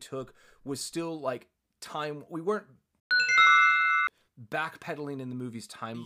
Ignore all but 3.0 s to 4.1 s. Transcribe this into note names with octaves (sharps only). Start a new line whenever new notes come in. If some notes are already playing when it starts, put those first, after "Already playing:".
F#6
E7
C7
E6
D6